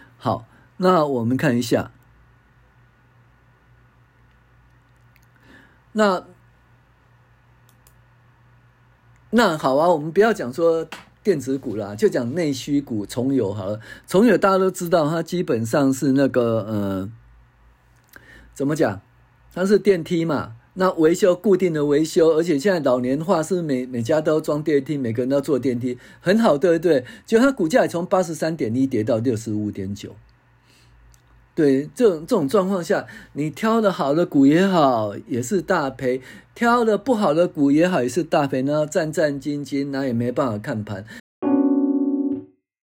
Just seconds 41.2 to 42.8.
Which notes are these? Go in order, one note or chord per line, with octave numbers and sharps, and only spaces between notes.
B3 C#4 D4 F#4